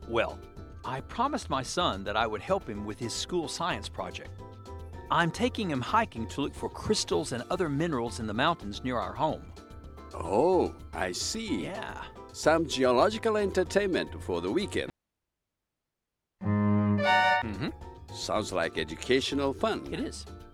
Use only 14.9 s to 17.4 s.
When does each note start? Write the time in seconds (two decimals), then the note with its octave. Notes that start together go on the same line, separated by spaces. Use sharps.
16.41 G#2
17.01 D5 F#5 A#5